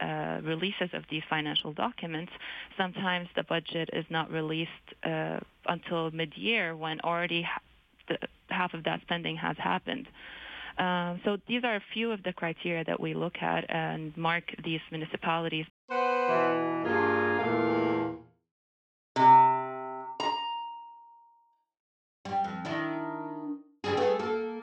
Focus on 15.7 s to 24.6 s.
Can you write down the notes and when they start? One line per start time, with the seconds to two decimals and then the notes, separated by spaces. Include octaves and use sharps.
15.91 B3 C5 F#5
16.28 B2 E3
16.84 G2 A#3 F4 G#4
17.39 E2 A#2 A3 A#3 F5
19.16 C3
20.20 A#5
22.25 G3
22.44 F2
22.65 D#3 D4 E4
23.84 D3 G3 G#4
23.97 A3 B3 G#4
24.19 A#3 A4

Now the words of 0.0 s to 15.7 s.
uh, releases of these financial documents, sometimes the budget is not released uh, until mid-year when already ha- the, half of that spending has happened. Uh, so these are a few of the criteria that we look at and mark these municipalities